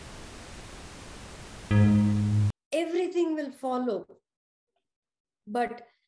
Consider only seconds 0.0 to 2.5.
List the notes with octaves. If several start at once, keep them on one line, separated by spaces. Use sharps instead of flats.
G#2